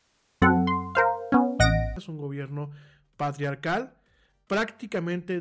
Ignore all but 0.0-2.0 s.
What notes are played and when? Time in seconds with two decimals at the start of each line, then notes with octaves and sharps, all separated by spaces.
0.42 F#2 F#3 C4 A4 F#5
0.67 C6
0.95 A#4 C5 F5
1.32 B3 C#4
1.59 A1 D#5 F#5 A#6 D7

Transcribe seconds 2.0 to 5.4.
es un gobierno patriarcal, prácticamente